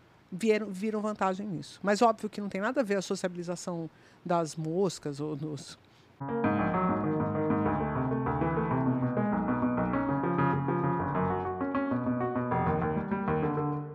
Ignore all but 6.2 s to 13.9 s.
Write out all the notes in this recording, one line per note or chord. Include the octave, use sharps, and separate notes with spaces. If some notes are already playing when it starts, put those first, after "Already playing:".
Already playing: C#3
A#3
G#2
A#1
F#3
G#2
D#3
G#2
D#3
G#2
D2
A3
C3
A3
D2
E3
A3
C3
B2
B2
G#3
B1
B2
B2
B1
C#4
C#3
F3
C#3
C#3
F3
C#3
G1
F#2
F#4
F#4
C#4
C#4
B2
B2
F#4
B2
F1
D#2
D#2
G3
G3
D#2
D3
D3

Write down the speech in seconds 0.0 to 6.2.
vieram, viram vantagem nisso. Mas óbvio que não tem nada a ver a sociabilização das moscas ou dos,